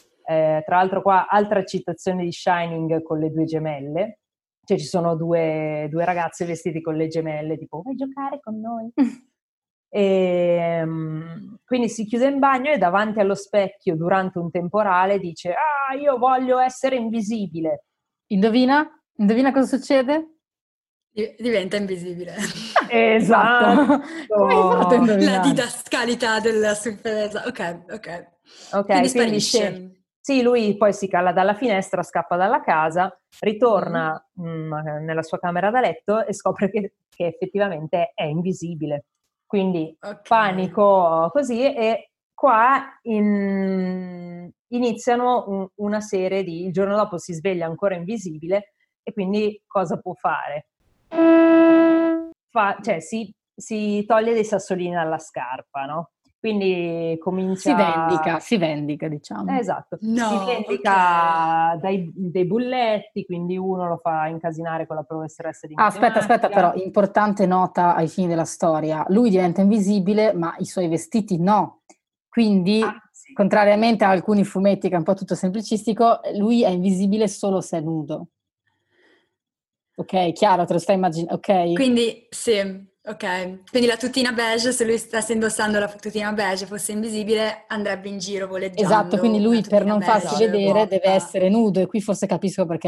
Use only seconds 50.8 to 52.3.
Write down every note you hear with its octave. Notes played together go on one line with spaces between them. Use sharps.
E4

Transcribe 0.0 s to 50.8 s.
eh, tra l'altro qua altra citazione di Shining con le due gemelle, cioè ci sono due, due ragazze vestite con le gemelle, tipo vuoi giocare con noi? e, um, quindi si chiude in bagno e davanti allo specchio durante un temporale dice ah io voglio essere invisibile. Indovina? Indovina cosa succede? Diventa invisibile. Esatto. La didascalità della superezza. Ok, ok. Ok, quindi, quindi scende, sì, lui poi si cala dalla finestra, scappa dalla casa, ritorna mm. mh, nella sua camera da letto e scopre che, che effettivamente è invisibile. Quindi okay. panico così e qua in, iniziano un, una serie di... Il giorno dopo si sveglia ancora invisibile e quindi cosa può fare?